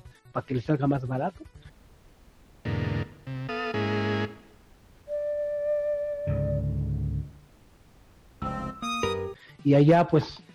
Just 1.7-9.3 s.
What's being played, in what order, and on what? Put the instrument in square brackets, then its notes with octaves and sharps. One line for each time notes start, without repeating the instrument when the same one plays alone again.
[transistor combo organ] E2 G#2 B2 D3 A#3
C3
B3 A4 F5 D#6
G#2 G#3 A#3 C#4 E4 G#4
[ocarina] D5
[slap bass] C#2 G#2 D3
[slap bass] F1 C#2 [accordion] C4 [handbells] E6
[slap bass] A#3 [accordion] D#6
[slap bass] F#2 [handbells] G4 [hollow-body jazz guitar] A#4 B4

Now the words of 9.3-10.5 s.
y allá pues